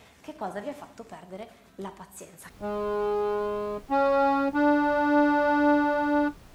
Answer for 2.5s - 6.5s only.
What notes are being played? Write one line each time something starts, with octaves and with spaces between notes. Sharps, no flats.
G#3
C#4
D4